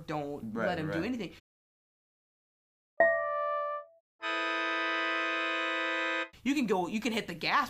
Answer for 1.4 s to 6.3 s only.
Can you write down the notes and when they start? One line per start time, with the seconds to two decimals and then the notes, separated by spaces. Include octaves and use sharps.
3.00 D5 E5
4.22 E4 A4 B4 C5 D#6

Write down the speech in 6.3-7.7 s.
You can go, you can hit the gas,